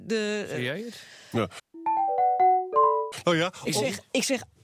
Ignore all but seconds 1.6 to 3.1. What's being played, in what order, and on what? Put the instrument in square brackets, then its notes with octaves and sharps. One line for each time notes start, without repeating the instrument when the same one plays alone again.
[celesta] E4
A5
G5
B4 D5
F#5
F#4 F#5
A4 D5 C6
B5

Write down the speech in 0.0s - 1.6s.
de Zie jij het? Ja.